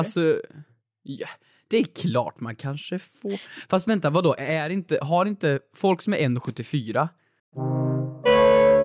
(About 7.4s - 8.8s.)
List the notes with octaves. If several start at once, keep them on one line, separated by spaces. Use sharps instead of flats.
C3 D#3
D2 A3 B4 C#5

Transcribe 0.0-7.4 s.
Alltså, ja, det är klart man kanske får. Fast vänta, vadå? Är inte, har inte folk som är 1,74,